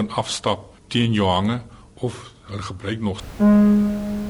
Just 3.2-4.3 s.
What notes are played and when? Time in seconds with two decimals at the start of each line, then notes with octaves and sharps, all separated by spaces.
3.40 G#3